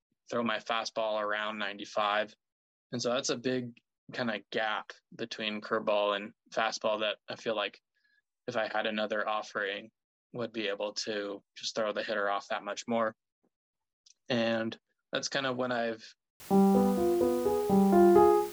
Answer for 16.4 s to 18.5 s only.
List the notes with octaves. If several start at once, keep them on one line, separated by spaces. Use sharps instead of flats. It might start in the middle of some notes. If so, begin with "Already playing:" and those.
G3
B3
F4
B3
G#4
G3
F4
G#4